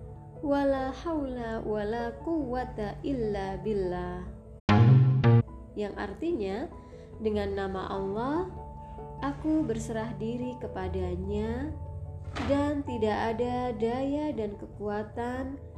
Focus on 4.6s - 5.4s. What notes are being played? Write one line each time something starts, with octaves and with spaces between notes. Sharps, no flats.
G#2
A#2
C3
A#2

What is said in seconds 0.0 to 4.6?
wala haula wala quwwata illa billah